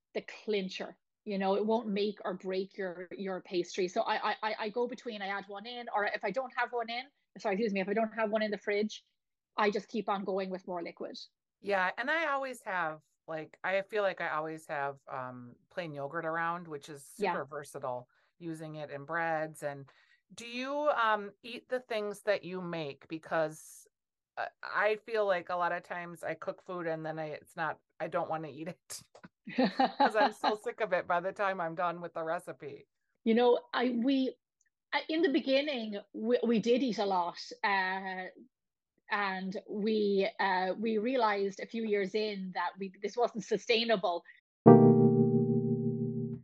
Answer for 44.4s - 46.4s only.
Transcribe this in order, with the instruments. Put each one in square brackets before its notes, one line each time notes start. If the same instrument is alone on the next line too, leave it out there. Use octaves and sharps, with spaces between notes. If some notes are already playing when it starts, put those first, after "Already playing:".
[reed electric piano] B2 D#3 A3 A#3 G4